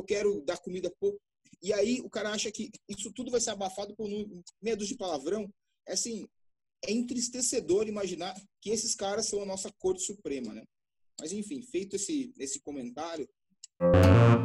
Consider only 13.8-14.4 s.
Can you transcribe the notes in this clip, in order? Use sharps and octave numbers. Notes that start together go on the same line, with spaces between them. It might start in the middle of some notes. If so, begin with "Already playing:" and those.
Already playing: F2
F#2
A3
A#2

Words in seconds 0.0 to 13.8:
quero dar comida pro povo. E aí o cara acha que isso tudo vai ser abafado por meia dúzia de palavrão. É assim, é entristecedor imaginar que esses caras são a nossa Corte Suprema, né? Mas, enfim, feito esse, esse comentário,